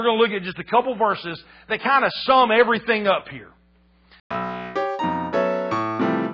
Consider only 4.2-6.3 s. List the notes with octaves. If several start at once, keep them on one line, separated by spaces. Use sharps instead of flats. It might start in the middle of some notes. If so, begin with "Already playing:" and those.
B1 E6
G4 C#5
F2 B2 D#4 A#5
F#3 B3 C#4 A4 C#5 E5
A2 C#6
C3 E3 F3 G3 A3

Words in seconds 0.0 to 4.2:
going to look at just a couple verses that kind of sum everything up here.